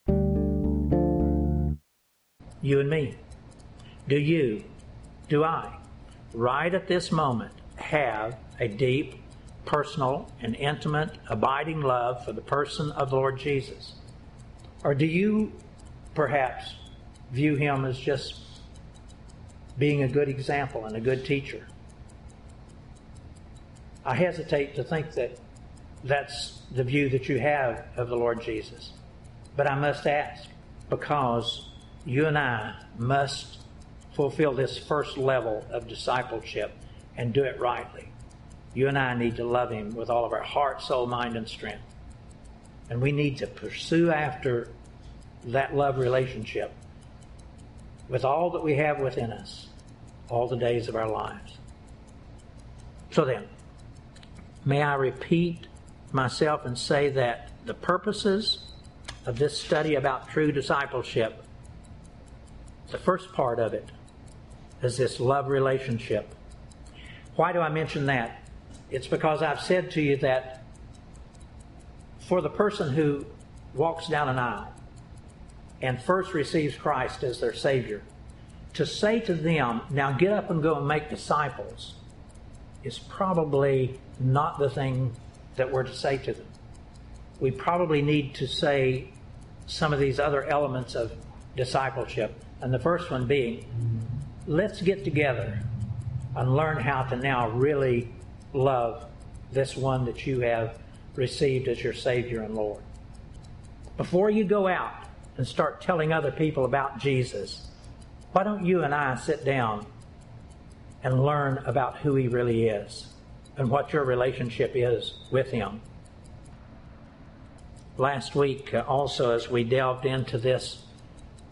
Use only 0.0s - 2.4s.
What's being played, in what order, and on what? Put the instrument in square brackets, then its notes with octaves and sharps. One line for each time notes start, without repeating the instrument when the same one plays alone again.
[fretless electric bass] D2 G3
D3
D2
D3 F3
D2